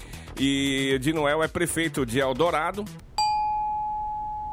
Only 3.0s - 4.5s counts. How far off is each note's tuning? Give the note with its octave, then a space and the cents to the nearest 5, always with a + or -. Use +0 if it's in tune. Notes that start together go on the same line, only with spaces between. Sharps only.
G#5 +35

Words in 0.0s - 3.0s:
E o Dinoel é prefeito de Eldorado,